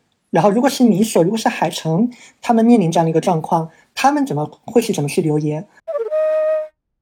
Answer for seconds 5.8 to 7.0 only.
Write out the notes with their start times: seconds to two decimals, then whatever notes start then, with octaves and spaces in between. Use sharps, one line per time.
5.88 E5
5.93 D5
5.99 A#4
6.04 A4
6.10 D#5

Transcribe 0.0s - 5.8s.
然后如果是你所，如果是海城，他们面临这样的一个状况，他们怎么会去怎么去留言？